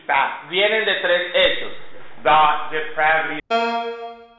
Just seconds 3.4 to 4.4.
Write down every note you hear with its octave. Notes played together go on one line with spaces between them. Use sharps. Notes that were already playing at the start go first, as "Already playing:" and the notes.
A#3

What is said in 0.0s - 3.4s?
facts. vienen de tres hechos. The depravity